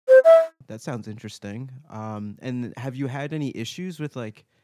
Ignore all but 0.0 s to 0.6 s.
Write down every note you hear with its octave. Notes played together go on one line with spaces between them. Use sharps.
C5
E5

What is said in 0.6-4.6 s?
That sounds interesting. Um, and have you had any issues with like